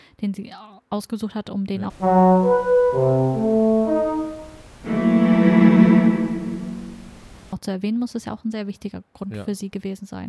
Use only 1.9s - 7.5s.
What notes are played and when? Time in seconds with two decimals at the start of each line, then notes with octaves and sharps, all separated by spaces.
2.02 F#3
2.43 B4
2.92 C3
3.35 A3
3.85 D#4
4.84 E3 F#3 A3 A#3 E4